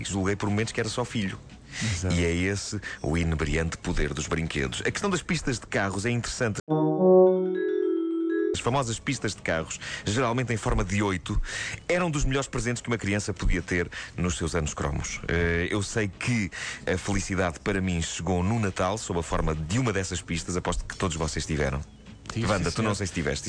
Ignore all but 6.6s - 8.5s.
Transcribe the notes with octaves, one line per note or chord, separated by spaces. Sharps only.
D#3 F#4
F#3
F#4
E4
F#4
G#4
F#4
E4
E4
E4
F#4
G#4
F#4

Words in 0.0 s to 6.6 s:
Julguei por momentos que era só filho. Exato. E é esse o inebriante poder dos brinquedos. A questão das pistas de carros é interessante.